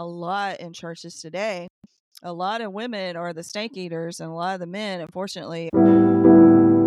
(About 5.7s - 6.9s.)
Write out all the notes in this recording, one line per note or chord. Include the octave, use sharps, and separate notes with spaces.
A2 G3 B3 E4
A2 G3 B3 E4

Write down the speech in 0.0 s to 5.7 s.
a lot in churches today. A lot of women are the steak eaters, and a lot of the men, unfortunately,